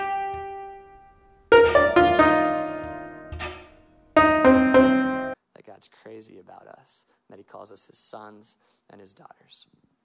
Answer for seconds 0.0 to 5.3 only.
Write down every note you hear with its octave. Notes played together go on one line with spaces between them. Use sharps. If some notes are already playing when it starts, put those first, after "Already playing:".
Already playing: G4
A#4
D5
F4
D#4
D#4
C4
C4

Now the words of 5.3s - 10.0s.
that God's crazy about us, that He calls us His sons and His daughters.